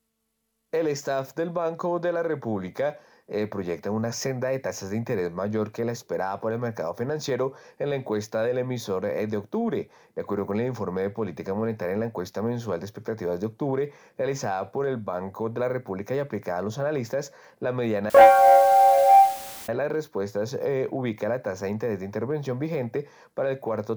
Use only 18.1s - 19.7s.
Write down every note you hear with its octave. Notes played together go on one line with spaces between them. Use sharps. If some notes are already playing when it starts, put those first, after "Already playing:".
C#5 F5 G5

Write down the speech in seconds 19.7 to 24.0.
de las respuestas eh, ubica la tasa de interés de intervención vigente para el cuarto